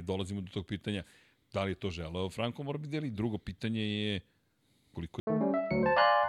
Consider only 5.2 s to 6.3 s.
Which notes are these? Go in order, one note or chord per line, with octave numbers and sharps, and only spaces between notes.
D#3 A3
G3 C#4
E5
D2 F#3 C#7
C5 A5
D5 F5 G#5 A#5 C6 F#6